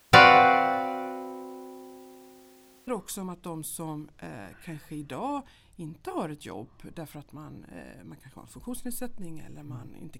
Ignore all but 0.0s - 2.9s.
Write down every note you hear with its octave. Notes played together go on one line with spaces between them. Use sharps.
C4 F#4 B4 D5 F5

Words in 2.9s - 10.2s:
det också om att de som eh, kanske idag inte har ett jobb därför att man, eh, man kanske har en funktionsnedsättning eller man inte